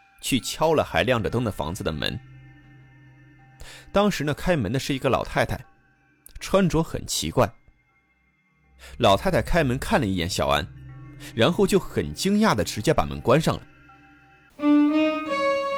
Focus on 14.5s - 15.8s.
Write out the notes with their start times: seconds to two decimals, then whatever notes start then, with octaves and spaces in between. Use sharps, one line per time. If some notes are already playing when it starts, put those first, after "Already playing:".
14.61 D4
14.93 D#4
15.29 C#5